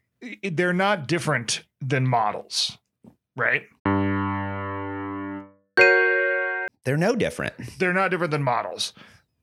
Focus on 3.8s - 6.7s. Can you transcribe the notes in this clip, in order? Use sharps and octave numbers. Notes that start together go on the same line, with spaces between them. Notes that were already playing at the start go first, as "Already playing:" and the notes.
G2
F#4 A#4 C#5 G6 C7 D#7